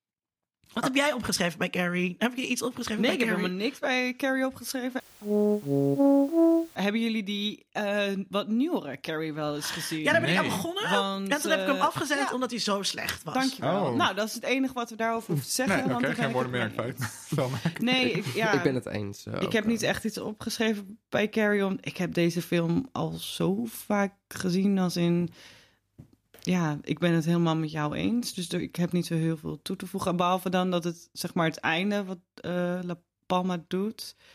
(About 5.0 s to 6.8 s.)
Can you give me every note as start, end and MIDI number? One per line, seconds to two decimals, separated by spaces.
5.24 5.55 56
5.65 5.97 49
5.97 6.23 61
6.32 6.60 64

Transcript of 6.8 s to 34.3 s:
Hebben jullie die eh, wat nieuwere Carrie wel eens gezien? Ja, daar ben ik Nee. aan begonnen. Want, en toen heb ik hem eh, afgezet ja. omdat hij zo slecht was. Dankjewel. Oh. Nou, dat is het enige wat we daarover hoeven te zeggen. Nee, want geen ik woorden meer kwijt. Nee, ik, ja, ik ben het eens. eh, ik ook, heb niet echt iets opgeschreven bij Carrie. Om, ik heb deze film al zo vaak gezien als in... Ja, ik ben het helemaal met jou eens. Dus er- ik heb niet zo heel veel toe te voegen. Behalve dan dat het, zeg maar, het einde wat eh, La Palma doet.